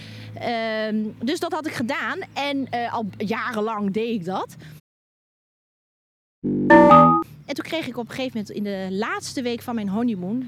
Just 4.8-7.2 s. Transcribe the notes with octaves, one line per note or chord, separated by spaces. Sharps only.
G1
B1 D4 E4
E2 G#5 D#6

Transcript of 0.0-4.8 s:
Uh, dus dat had ik gedaan en al jarenlang deed ik dat.